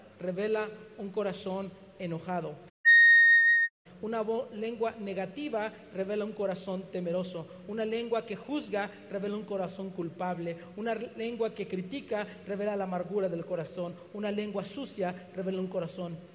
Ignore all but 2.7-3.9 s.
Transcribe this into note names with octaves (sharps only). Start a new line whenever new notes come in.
A#6